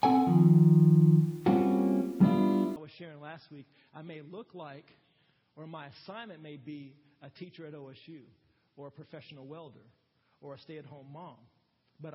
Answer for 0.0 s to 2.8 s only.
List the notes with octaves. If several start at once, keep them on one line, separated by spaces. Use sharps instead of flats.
C4 A4 F#5 G#5
D#3 F3
G3 A#3 C4 C#4 F4 F#4
G3 B3 D4 E4 F4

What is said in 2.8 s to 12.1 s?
was sharing last week, I may look like or my assignment may be a teacher at OSU, or a professional welder, or a stay at home mom. But